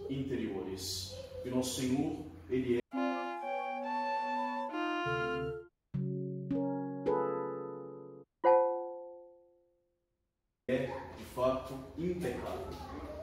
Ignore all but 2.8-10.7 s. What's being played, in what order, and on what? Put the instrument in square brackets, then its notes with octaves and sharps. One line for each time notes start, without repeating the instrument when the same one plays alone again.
[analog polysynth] C4 D5 [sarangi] F4 [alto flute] G#5
[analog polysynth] B3 C#5 [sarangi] G5
[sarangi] A5
[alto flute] B5
[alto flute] D#4 [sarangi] F4
[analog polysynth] D2 C3 F6 [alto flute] A4
[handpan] C#3 F#3
C#4 A#4
F4 G#4 A4 B4
[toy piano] F4 C5 F#5 A5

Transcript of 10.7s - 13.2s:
é de fato impecável